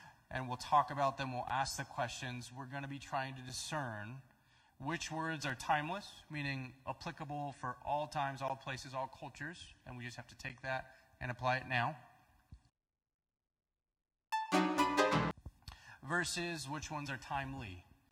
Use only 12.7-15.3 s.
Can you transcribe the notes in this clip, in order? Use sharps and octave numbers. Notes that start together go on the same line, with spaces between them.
A5
F#3 D4 D#4 F#4 C#7 D#7
B1 D4 B5 D#7
D4 G4 G#4 C5 D#5
C2 B2 D3 E3 G#3